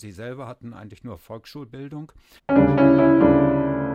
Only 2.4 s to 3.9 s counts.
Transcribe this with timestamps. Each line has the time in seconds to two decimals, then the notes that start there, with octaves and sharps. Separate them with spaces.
2.49 C#4
2.56 D2 C#3 G3 D4
2.77 C#4 E4
2.98 C#4 E4
3.20 D2 C#3 G3 D4